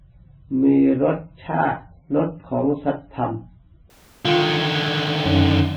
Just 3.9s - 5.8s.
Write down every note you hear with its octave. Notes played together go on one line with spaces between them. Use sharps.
D3 D#3 F4
G#6
F#2 C#4 D#4